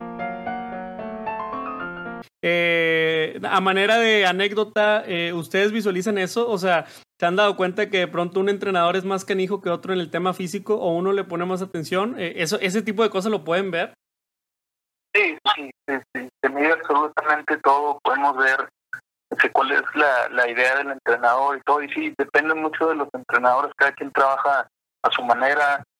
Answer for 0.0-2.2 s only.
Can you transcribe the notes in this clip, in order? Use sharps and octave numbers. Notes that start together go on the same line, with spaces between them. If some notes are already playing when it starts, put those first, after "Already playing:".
Already playing: F3 A#3
F#3 F5
A#3 F#5
F#3
A3
A3 A5
C6
C4 C#6
D#6
F3 F6
F6
A#3